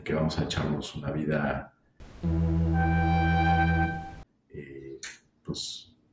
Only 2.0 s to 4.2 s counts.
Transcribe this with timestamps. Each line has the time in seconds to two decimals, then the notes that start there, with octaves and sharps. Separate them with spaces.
2.23 E2
2.75 G5